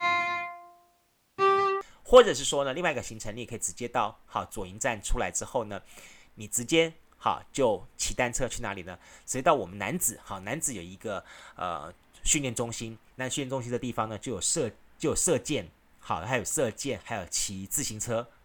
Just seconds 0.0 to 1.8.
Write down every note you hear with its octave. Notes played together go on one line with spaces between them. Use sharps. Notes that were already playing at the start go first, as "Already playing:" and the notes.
Already playing: F4
G4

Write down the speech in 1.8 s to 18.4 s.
或者是说呢，另外一个行程你也可以直接到好左营站出来之后呢，你直接好就骑单车去哪里呢？直接到我们男子好男子有一个呃。训练中心，那训练中心的地方呢，就有射，就有射箭，好，还有射箭，还有骑自行车，